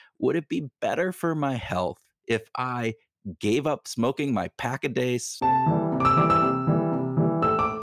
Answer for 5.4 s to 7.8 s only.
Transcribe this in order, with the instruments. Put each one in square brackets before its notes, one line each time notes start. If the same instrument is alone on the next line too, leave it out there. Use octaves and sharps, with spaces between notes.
[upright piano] C3 A5
E3 G3
C3
D6
E6
E3 G3 D6
E6
C3
E3 G3
C3
E3 G3
A2 E6
D6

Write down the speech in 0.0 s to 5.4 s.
would it be better for my health if I gave up smoking my pack a day,